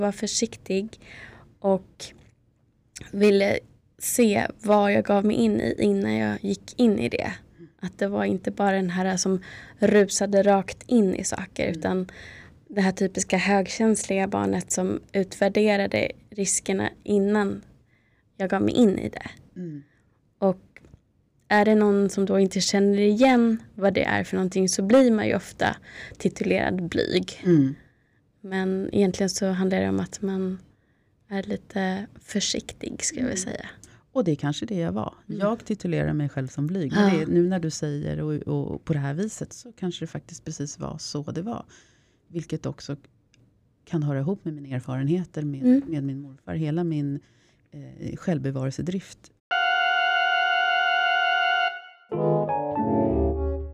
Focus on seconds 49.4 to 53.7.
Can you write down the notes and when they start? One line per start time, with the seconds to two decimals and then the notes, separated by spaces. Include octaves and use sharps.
49.51 F5 F#5
52.12 D#3 G#3 B3 F4 A4
52.48 D3 C#5 G#5 A#5
52.76 F#2 A2 C#3 A3 D4 A5
53.10 D2 G4
53.31 C#4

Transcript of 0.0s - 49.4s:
var försiktig och ville se vad jag gav mig in i innan jag gick in i det. Att det var inte bara den här som rusade rakt in i saker utan det här typiska högkänsliga barnet som utvärderade riskerna innan jag gav mig in i det. Mm. Och är det någon som då inte känner igen vad det är för någonting så blir man ju ofta titulerad blyg. Mm. Men egentligen så handlar det om att man är lite försiktig ska jag Mm. säga. Och det är kanske det jag var. Mm. Jag titulerar mig själv som blyg. Men det, nu när du säger och, och på det här viset så kanske det faktiskt precis var så det var. Vilket också kan höra ihop med mina erfarenheter med, Mm. med min morfar. Hela min eh, självbevarelsedrift